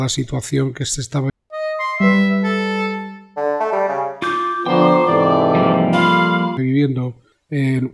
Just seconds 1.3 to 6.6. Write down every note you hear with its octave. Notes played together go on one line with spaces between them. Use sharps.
D#5
C6
G3 B4 E5
A4
D3
A3
G3
C#3
F4 D6 G6
D3 F3 B3 C5 G5 A#5
G#2 C3 E3 A4 D5
F3 G3 A#3
F4 A4 F5 B5